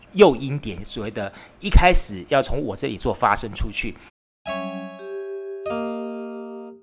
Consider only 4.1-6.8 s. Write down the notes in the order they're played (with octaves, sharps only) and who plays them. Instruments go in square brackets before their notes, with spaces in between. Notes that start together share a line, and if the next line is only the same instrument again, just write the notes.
[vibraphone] F#3 G3 C#4 [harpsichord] C#5 E5 G#5
[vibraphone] G4
[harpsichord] A#3 D#5